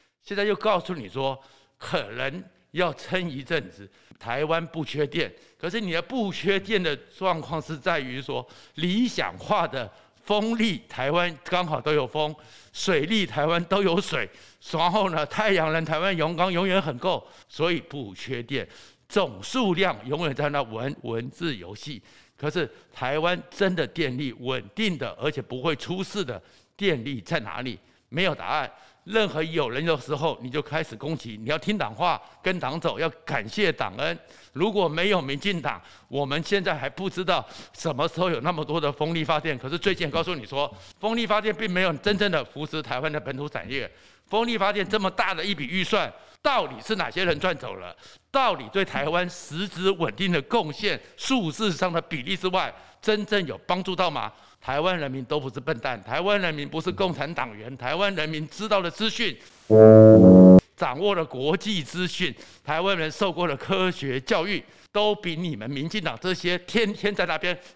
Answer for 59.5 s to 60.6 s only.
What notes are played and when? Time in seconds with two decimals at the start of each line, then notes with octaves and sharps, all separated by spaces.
59.70 A2
60.13 F#2